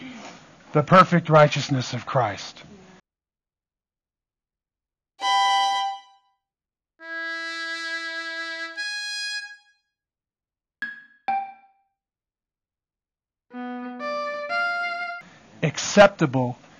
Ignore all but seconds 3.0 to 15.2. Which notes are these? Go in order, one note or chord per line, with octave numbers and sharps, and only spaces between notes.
G5 B5
E4
G#5
G#6
G5
B3
D5
F5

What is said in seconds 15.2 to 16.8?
acceptable